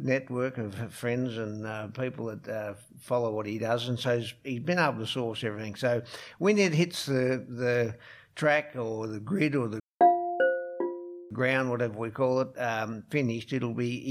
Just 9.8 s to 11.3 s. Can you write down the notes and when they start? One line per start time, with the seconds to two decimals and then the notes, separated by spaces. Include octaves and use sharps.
10.01 F4 F5
10.40 C5
10.80 F4